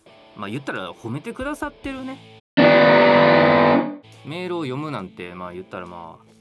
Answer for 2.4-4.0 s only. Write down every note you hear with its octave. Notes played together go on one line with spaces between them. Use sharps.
B3 D4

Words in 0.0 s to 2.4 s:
まあ言ったら褒めてくださってるね。